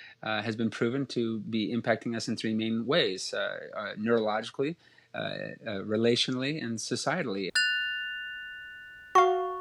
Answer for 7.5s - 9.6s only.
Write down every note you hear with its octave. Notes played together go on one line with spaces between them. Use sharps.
F#6 A6 F7
F#4 F5 C#6